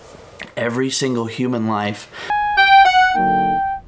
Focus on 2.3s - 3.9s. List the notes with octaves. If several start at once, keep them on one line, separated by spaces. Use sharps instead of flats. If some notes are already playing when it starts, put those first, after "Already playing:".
Already playing: G#5
G5
F#5
D3 F#3 A#3 D#4 G5